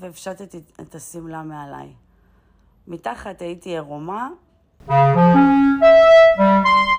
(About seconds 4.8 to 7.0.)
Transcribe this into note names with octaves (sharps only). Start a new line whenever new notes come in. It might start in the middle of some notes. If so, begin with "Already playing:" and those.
C#3
F3
C#4
E5
G3
C6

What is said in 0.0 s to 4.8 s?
והפשטתי את השמלה מעליי. מתחת הייתי עירומה,